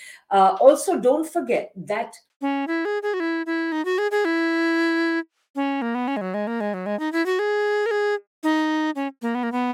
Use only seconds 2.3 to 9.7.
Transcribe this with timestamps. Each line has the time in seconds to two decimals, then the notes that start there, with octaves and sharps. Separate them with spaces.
2.42 C#4
2.67 E4
2.85 G#4
3.03 G#4
3.14 F#4
3.20 E4
3.46 E4
3.72 D#4
3.85 F#4
3.98 G#4
4.11 G#4
4.25 E4
5.56 C#4
5.82 A#3
5.95 B3
6.08 C#4
6.17 G#3
6.21 F#3
6.34 G#3
6.47 A#3
6.61 G#3
6.74 F#3
6.86 G#3
6.99 D#4
7.12 E4
7.26 F#4
7.39 G#4
7.86 A#4
7.91 G#4
8.43 D#4
8.96 C#4
9.22 A#3
9.35 B3
9.43 A#3
9.52 B3